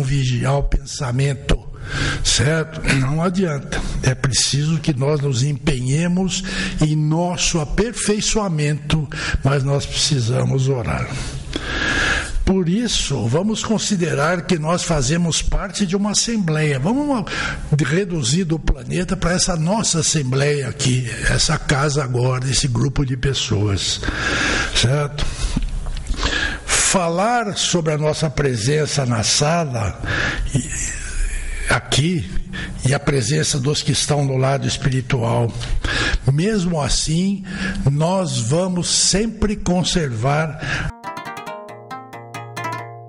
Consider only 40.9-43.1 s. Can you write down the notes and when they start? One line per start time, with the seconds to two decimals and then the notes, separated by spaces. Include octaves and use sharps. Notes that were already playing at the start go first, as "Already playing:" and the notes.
Already playing: A#3
41.04 G3 E4
41.17 F4
41.25 A#3 G4
41.37 G#4
41.46 G#3 A#4
41.69 A#2
41.91 C4
42.13 A#2
42.34 A#2 G#4
42.57 A#2 F4
42.64 E4
42.72 F4
42.78 A#2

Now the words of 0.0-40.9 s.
vigiar o pensamento. Certo? Não adianta. É preciso que nós nos empenhemos em nosso aperfeiçoamento, mas nós precisamos orar. Por isso, vamos considerar que nós fazemos parte de uma assembleia. Vamos reduzir do planeta para essa nossa assembleia aqui, essa casa agora, esse grupo de pessoas. Certo? Falar sobre a nossa presença na sala aqui e a presença dos que estão no lado espiritual. Mesmo assim, nós vamos sempre conservar